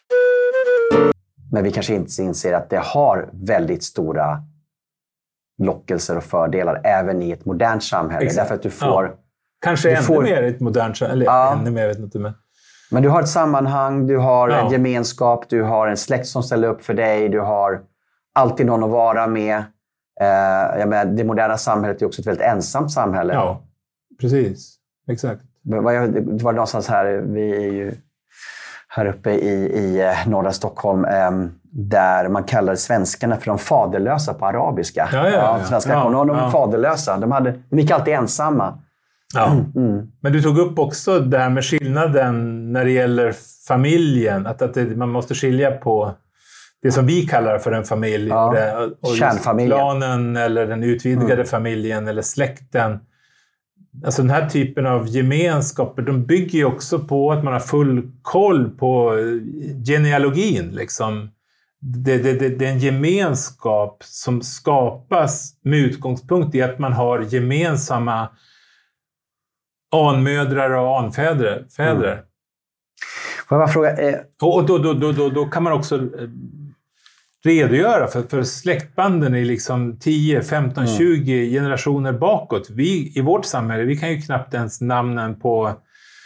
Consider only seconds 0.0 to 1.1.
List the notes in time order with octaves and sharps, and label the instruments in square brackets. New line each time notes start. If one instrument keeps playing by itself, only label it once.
[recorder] B4
C5
B4
A#4
[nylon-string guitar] C#3 F#3 A#3 D4 [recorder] A4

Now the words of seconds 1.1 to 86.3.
Men vi kanske inte inser att det har väldigt stora lockelser och fördelar även i ett modernt samhälle. Exakt. Därför att du får... Ja. Kanske ännu får, mer i ett modernt samhälle. Ja. ännu mer, vet inte. Men... men du har ett sammanhang, du har ja. en gemenskap, du har en släkt som ställer upp för dig, du har alltid någon att vara med. Eh, jag menar, det moderna samhället är också ett väldigt ensamt samhälle. Ja, precis. Exakt. Det var någonstans här, vi är ju här uppe i, i eh, norra Stockholm. Eh, där man kallade svenskarna för de faderlösa på arabiska. Ja, ja, ja. Ja, de, de ja. faderlösa. De, hade, de gick alltid ensamma. Ja. Mm. Men du tog upp också det här med skillnaden när det gäller familjen. Att, att det, man måste skilja på det som vi kallar för en familj. Ja. Och Kärnfamiljen. Klanen eller den utvidgade mm. familjen eller släkten. Alltså den här typen av gemenskaper, de bygger ju också på att man har full koll på genealogin. Liksom det, det, det, det, är en gemenskap som skapas med utgångspunkt i att man har gemensamma anmödrar och anfäder. Fäder. Mm. Får jag bara fråga? Eh... Och då, då, då, då, då kan man också... Redogöra för, för släktbanden i liksom 10, 15, mm. 20 generationer bakåt. Vi i vårt samhälle, vi kan ju knappt ens namnen på